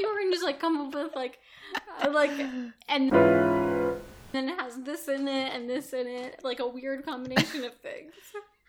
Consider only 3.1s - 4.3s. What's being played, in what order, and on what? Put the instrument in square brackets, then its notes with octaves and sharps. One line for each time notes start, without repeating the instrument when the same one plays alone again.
[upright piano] G#2 E3 C#4 E4 F4 B4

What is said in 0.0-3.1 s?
you were to just like come up with like, like, and